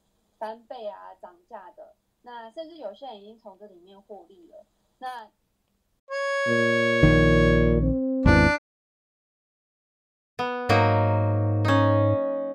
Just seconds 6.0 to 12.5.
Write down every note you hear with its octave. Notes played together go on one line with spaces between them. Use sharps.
C#5
A#2
A#1 D#3
C4
G#1 E2 E3 D4
B3
G#2 F#3 A#3 D#4
C#4 D#4